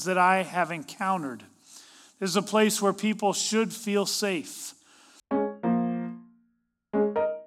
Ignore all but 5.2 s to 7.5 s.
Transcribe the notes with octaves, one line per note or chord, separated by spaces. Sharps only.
G#3 C#4
F3 A#3
G#3 C#4
A#4 D#5